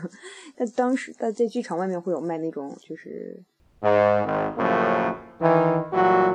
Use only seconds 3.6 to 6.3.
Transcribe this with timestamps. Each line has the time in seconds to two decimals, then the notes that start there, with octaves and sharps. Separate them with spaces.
3.83 G#2
4.24 G#1
4.57 F#2 A2 C#3 F3 A#3
5.41 D#3 E3
5.93 A#2 E3 F#3 G3 F#4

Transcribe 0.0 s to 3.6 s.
但当时在在剧场外面会有卖那种，就是